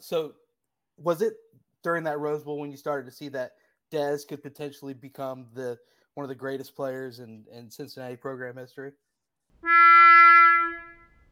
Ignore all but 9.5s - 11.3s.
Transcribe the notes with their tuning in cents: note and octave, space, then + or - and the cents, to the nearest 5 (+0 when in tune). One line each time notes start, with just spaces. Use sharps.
E4 +40